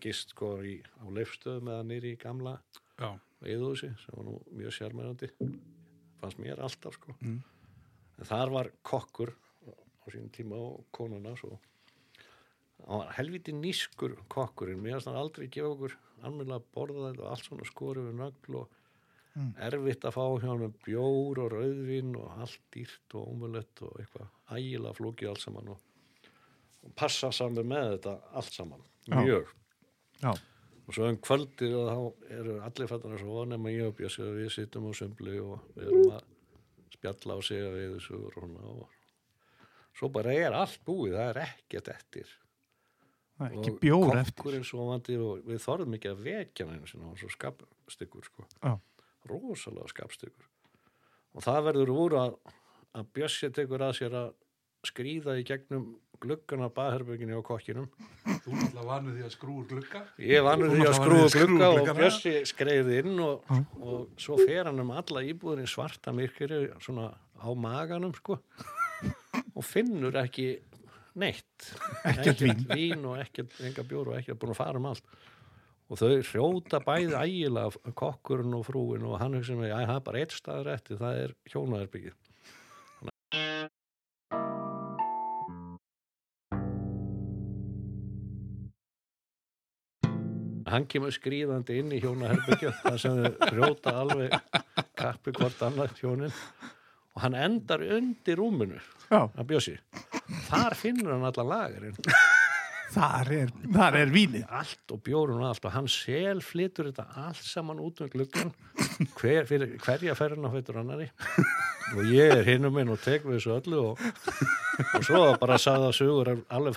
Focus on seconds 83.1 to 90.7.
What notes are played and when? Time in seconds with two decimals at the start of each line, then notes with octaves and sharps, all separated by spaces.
83.33 D#3
84.31 C#2 G3 A#3 E4 D5 D#5
84.99 F#4 A5
85.48 F2
86.52 B1 G2
90.03 A2 C#3 E3 F3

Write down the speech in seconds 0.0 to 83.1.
gist sko í, á leifstöðum eða nýri í gamla veiðúsi sem var nú mjög sérmærandi fannst mér alltaf sko. En þar var kokkur á sínum tíma og konuna svo. Hann var helviti nýskur kokkurinn, mér finnst hann aldrei gefa okkur almennilega borða þetta og allt svona skori við nögl og erfitt að fá hjá hann bjór og rauðvin og allt dýrt og ómulett og eitthvað ægilega flókið allt saman og, og passa saman með þetta allt saman, mjög. Já, og svo um kvöldið og þá eru allir fættan að svo nema ég og Bjössi og við sittum á sumbli og við erum að spjalla og segja við þessu og svona og svo bara er allt búið, það er ekkert eftir. Það er ekki Og bjór eftir. og við þorðum ekki að vekja hann einu sinni, hann svo skapstyggur sko, rosalega skapstyggur. Og það verður úr að, að Bjössi tekur að sér að skrýða í gegnum baðherbygginu á kokkinum. Þú náttúrulega vanur því að skrúur glugga. Ég vanur Þú því að að glugga og. Bjössi skreiði inn og, og svo fer hann um alla íbúðin í svarta myrkri svona á maganum sko og finnur ekki neitt. Ekkert vín. vín og ekkert enga bjór og ekkert búin að fara um allt. Og þau hrjóta bæði ægilega kokkurinn og frúin og hann hugsa með, já það er bara eitt staður eftir það er hjónaherbyggið þannig